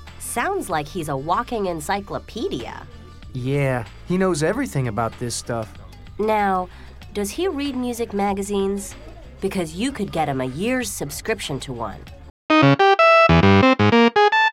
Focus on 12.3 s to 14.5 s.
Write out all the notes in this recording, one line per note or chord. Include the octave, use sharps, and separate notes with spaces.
D#4
C#3
G4
E5
E2
G2
C4
G#2
A#3
G#4
A5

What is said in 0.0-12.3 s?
Sounds like he's a walking encyclopedia. Yeah, he knows everything about this stuff. Now, does he read music magazines? Because you could get him a year's subscription to one.